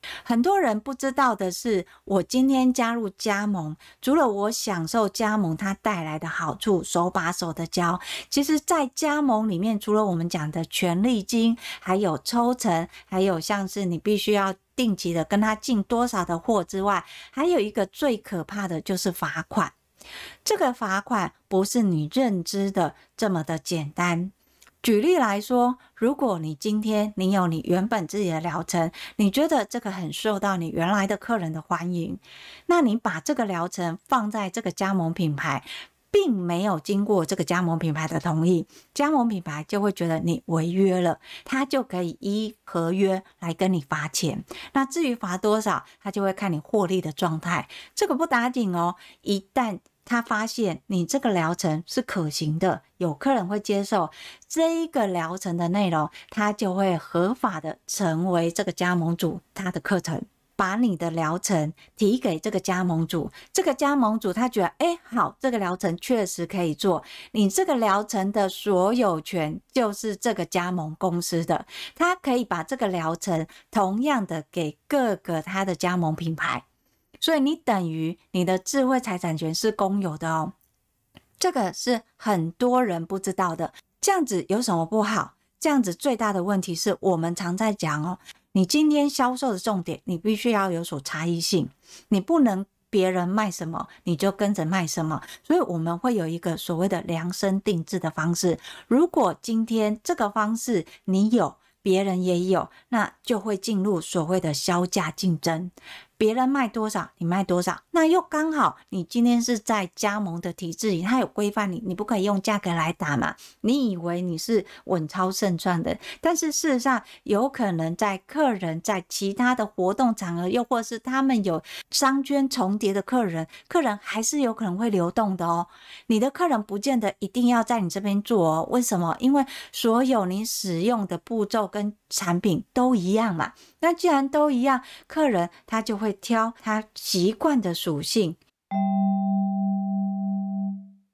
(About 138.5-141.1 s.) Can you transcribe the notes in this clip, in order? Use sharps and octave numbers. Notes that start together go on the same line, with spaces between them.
G3 E5